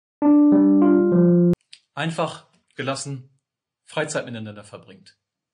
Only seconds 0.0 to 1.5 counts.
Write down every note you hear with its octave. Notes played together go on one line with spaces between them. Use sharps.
D4
G3
F4
F3